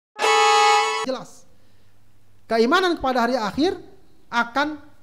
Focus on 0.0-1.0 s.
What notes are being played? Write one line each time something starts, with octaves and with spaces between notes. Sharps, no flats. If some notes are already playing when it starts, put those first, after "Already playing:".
G#4 A4 B5 C#6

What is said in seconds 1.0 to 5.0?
jelas. Keimanan kepada hari akhir akan